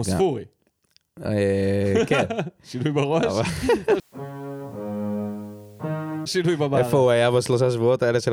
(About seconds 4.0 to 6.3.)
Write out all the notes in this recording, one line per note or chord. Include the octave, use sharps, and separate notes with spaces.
C#3
G#2
D#3